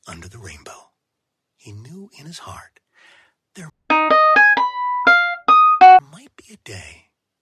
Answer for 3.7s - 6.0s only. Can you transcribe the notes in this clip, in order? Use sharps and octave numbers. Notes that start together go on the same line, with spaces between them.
D#4
D#5
G#5
B5
F5
D#6
F#4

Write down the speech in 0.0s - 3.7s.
under the rainbow, he knew in his heart there